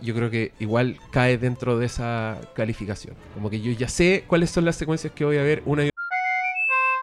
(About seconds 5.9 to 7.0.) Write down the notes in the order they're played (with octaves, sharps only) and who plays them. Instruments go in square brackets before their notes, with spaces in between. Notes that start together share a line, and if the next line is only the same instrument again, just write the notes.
[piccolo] F6
[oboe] F#5 [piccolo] C7
[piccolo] C7
D7
E7
[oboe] C5